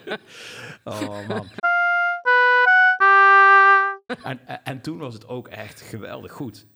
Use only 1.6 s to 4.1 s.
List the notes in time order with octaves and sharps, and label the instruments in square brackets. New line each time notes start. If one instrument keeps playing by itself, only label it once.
[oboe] F5
B4
F#5
G4